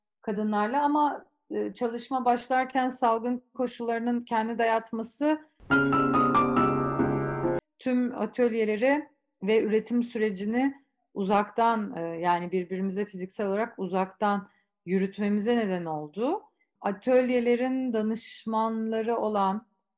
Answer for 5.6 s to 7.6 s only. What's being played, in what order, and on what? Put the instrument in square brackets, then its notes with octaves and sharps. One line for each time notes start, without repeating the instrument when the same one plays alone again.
[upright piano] C#3 F6
E6
C#3 D#6
D6
C#2 E6
C#2
F3